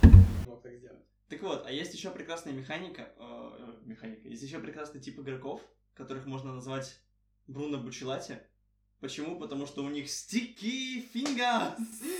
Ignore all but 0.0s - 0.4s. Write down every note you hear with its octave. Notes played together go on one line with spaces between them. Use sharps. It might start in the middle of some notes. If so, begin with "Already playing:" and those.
F2
F#2